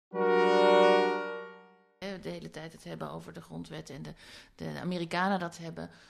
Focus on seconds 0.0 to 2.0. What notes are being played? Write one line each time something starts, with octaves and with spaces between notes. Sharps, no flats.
F#3 G3 D4 F#4 A#4